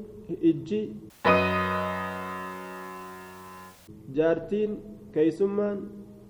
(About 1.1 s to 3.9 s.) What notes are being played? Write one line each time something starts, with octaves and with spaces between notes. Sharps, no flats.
F#2 B4 D#5 D#7